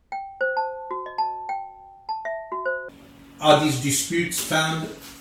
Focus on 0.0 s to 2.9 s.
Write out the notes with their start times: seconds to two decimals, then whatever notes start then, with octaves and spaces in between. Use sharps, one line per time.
0.12 G5
0.41 C5
0.57 A5
0.91 F#4
1.06 D#5
1.18 A5
1.49 G5
2.09 A5
2.25 E5
2.52 F#4
2.66 C5